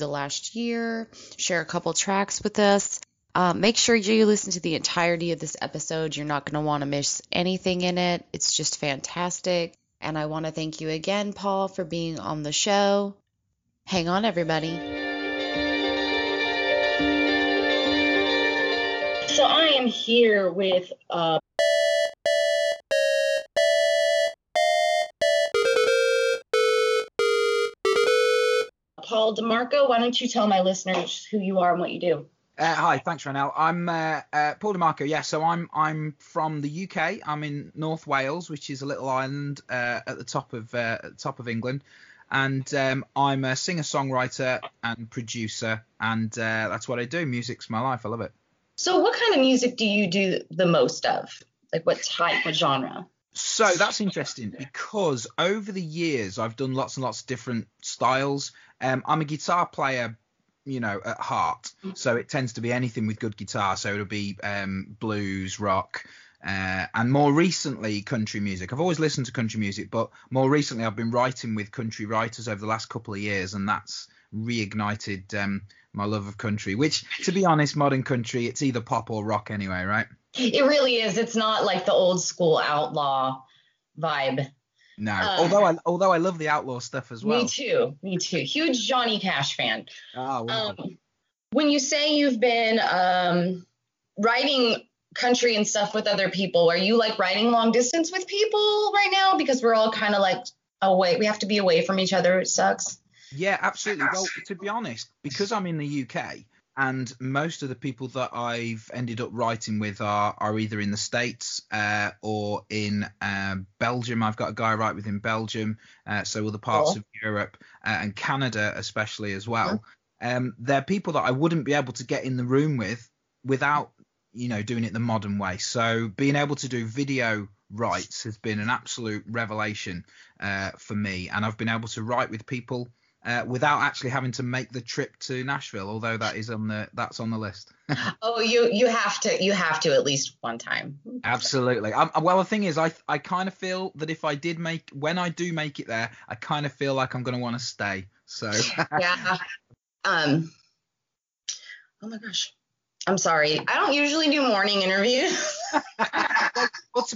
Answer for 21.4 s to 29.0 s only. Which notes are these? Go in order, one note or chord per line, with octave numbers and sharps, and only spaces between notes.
D5 E5
D5 E5
C#5 D#5
D5 E5
D#5 F5
D5 E5
G#4 A#4
A#4 C5
A4 B4
A#4 C5
A4 B4
G#4 A#4
G4 A4
G#4 A#4
A4 B4